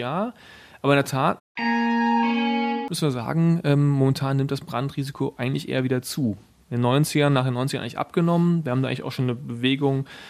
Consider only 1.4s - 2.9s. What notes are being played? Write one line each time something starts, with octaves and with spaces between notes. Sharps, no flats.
A#3 G#5 A#5
C#4